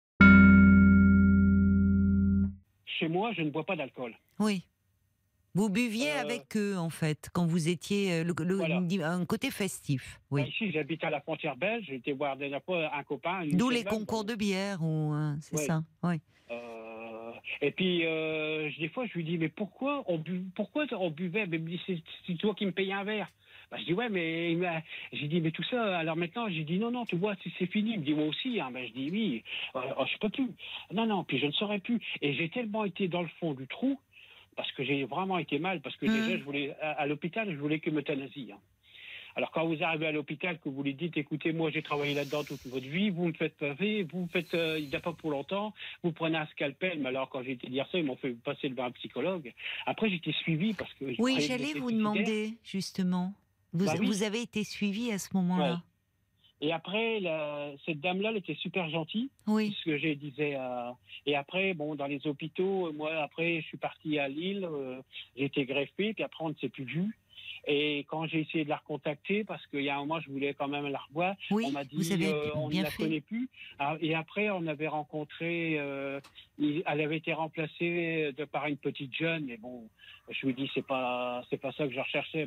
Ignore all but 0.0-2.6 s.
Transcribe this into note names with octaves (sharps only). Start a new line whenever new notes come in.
G#1 F2 G3 F6 C#7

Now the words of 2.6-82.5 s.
chez moi, je ne bois pas d'alcool. Oui. Vous buviez Euh, avec eux en fait quand vous étiez euh, le, le- Voilà. un côté festif. Oui. Moi, ici, j'habite à la frontière belge. J'étais voir déjà pas un copain. D'où les concours de bière, ou euh, c'est Ouais. ça. Oui. euh, et puis, euh, des fois, je lui dis, mais pourquoi on, bu, pourquoi on buvait? Mais c'est toi qui me payais un verre. Bah, je dis, ouais, mais j'ai dit, mais tout ça, alors maintenant, j'ai dit, non, non, tu vois, c'est fini. Il me dit, moi aussi. Hein. Ben, je dis, oui, oh, je peux plus. Non, non, puis je ne saurais plus. Et j'ai tellement été dans le fond du trou, parce que j'ai vraiment été mal, parce que déjà, je voulais, à, à l'hôpital, je voulais que m'euthanasie. Hein. Alors quand vous arrivez à l'hôpital, que vous lui dites, écoutez, moi j'ai travaillé là-dedans toute votre vie, vous me faites paver, vous me faites, euh, il n'y a pas pour longtemps, vous prenez un scalpel, mais alors quand j'ai été dire ça, ils m'ont fait passer devant un psychologue. Après j'étais suivi parce que... Oui, j'allais vous demander justement. Vous, Bah oui. vous avez été suivi à ce moment-là. Et après, la- cette dame-là, elle était super gentille, Oui. ce que je disais. euh, et après, bon, dans les hôpitaux, moi, après, je suis parti à Lille, euh, j'ai été greffé, puis après, on ne s'est plus vu. Et quand j'ai essayé de la recontacter, parce qu'il y a un moment, je voulais quand même la revoir, Oui, on m'a dit, euh, on ne la fait. connaît plus. Ah, Et après, on avait rencontré, euh, elle avait été remplacée de par une petite jeune, mais bon, je lui dis, c'est pas, c'est pas ça que je recherchais.